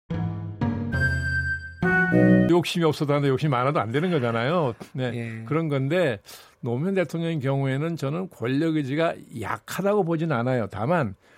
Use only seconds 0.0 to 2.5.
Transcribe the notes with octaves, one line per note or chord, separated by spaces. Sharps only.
G#2 E3
G2 C#3 A#3
E2 C3 G6
F3 F#4
B1 D#5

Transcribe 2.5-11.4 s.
욕심이 없어도 안 돼, 욕심이 많아도 안 되는 거잖아요. 네. 예. 그런 건데 노무현 대통령의 경우에는 저는 권력 의지가 약하다고 보진 않아요. 다만